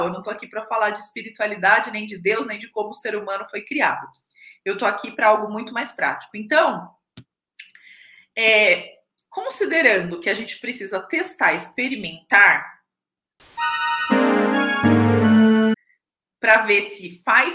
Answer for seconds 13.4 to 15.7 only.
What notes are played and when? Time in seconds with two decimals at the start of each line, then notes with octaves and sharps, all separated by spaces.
13.57 A#5 D#6 E6 F#6
14.09 G#3 A#3 C4 D4
14.52 G#5 C#6 F6 G#6
14.83 G#2 D3 A#3
15.21 A3 F#6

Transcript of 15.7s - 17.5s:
para ver se faz